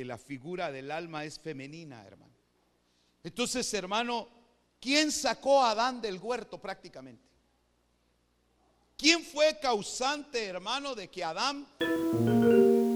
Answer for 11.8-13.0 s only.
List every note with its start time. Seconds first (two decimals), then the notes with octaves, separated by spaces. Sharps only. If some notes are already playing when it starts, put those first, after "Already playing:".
11.81 E4 B4
11.96 E4
12.13 A#2
12.27 A#3 G#4
12.42 G#4 A#4
12.51 G4
12.58 A#3